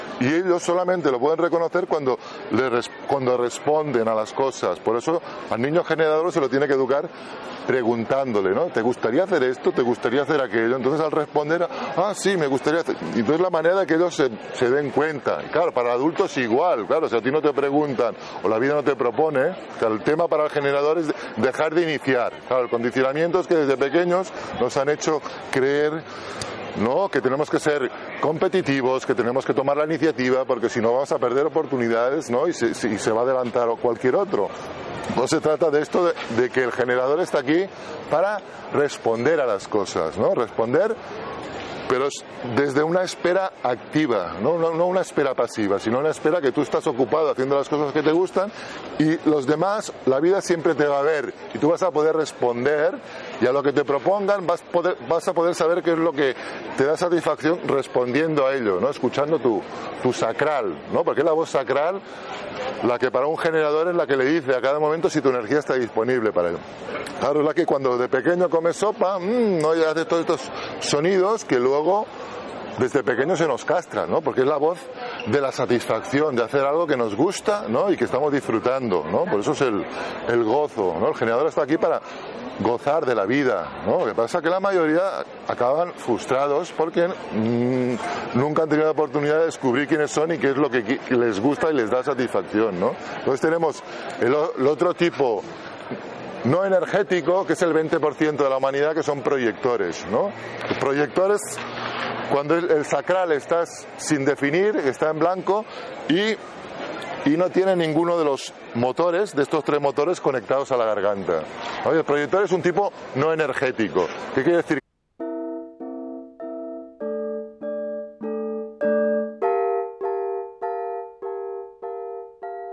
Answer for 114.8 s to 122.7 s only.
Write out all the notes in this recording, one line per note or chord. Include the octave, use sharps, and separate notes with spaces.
C4 E4 A#4 E5
C4 E4 A#4 E5
C4 E4 A#4 E5
A3 D4 A4 D5
A3 D4 A4 D5
A3 D4 A4 D5
A3 D4 A4 D5
G4 A#4 F5 A5
G4 A#4 F5 A5
G4 A#4 F5 A5
G4 A#4 F5 A5
G4 A#4 F5 A5
G4 A#4 F5 A5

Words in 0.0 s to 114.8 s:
Y ellos solamente lo pueden reconocer cuando le res- cuando responden a las cosas. Por eso al niño generador se lo tiene que educar preguntándole, ¿no? ¿Te gustaría hacer esto? ¿Te gustaría hacer aquello? Entonces al responder, ah, sí, me gustaría hacer. Y entonces la manera de que ellos se, den cuenta. Claro, para adultos igual, claro, si a ti no te preguntan o la vida no te propone, claro, el tema para el generador es de- dejar de iniciar. Claro, el condicionamiento es que desde pequeños nos han hecho creer no, que tenemos que ser competitivos, que tenemos que tomar la iniciativa, porque si no vamos a perder oportunidades, ¿no? Y se, y se va a adelantar cualquier otro. No se trata de esto de, de que el generador está aquí para responder a las cosas, ¿no? Responder pero es desde una espera activa, ¿no? No, no una espera pasiva, sino una espera que tú estás ocupado haciendo las cosas que te gustan y los demás, la vida siempre te va a ver y tú vas a poder responder y a lo que te propongan vas, a poder saber qué es lo que te da satisfacción respondiendo a ello, ¿no? Escuchando tu, tu sacral, ¿no? Porque es la voz sacral la que para un generador es la que le dice a cada momento si tu energía está disponible para él. Claro, es la que cuando de pequeño comes sopa, mmm, no hace todos estos sonidos que luego desde pequeño se nos castran, ¿no? Porque es la voz de la satisfacción, de hacer algo que nos gusta, ¿no? Y que estamos disfrutando, ¿no? Por eso es el, el gozo, ¿no? El generador está aquí para gozar de la vida, ¿no? Lo que pasa es que la mayoría acaban frustrados porque mm, nunca han tenido la oportunidad de descubrir quiénes son y qué es lo que les gusta y les da satisfacción, ¿no? Entonces tenemos el, otro tipo no energético, que es el 20% de la humanidad, que son proyectores, ¿no? Proyectores, cuando el, el sacral está sin definir, está en blanco y, y no tiene ninguno de los motores, de estos tres motores conectados a la garganta. Oye, el proyector es un tipo no energético. ¿Qué quiere decir?